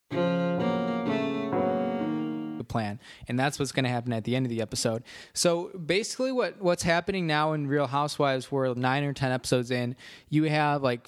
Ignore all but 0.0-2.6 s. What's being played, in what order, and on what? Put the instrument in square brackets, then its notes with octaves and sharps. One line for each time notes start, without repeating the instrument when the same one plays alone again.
[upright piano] C#3 [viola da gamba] F3
[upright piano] F#3 B3 [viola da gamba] A#3
[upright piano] C#3 [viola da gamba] A3
[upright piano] F#3 B3 [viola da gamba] A#3
[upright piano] D#3